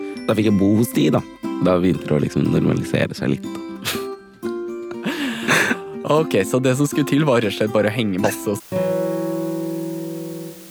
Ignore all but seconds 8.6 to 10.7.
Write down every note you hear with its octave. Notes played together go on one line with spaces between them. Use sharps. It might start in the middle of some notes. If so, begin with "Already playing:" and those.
E3 F#3